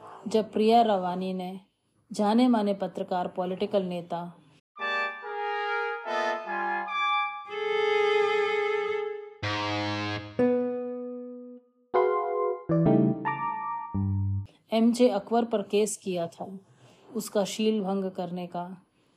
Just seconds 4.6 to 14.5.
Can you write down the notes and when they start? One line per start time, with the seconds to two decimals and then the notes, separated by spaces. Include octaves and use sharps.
4.77 G#3 A#3 G4 D5 A5 D6
5.24 G#4 A#4
6.05 A#3 B3 F4 A4 D#5 E5
6.45 G3 F4 G#5
6.87 G#5 D6
7.50 G#4 A4
9.43 G#2
10.39 B3
11.94 F#4 G#4 B4 F5 C6
12.69 E3 D5
12.85 C#3 G3 A3 D#4 E4 G4
13.25 A5 A#5 D6
13.95 G2